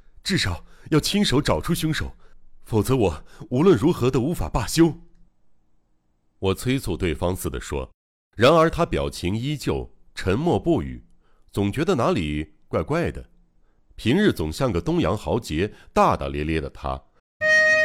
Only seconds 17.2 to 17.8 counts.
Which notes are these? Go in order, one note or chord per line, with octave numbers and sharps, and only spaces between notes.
D#5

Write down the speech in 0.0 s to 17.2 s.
至少要亲手找出凶手，否则我无论如何都无法罢休。我催促对方似的说，然而他表情依旧沉默不语，总觉得哪里怪怪的。平日总像个东洋豪杰、大大咧咧的他，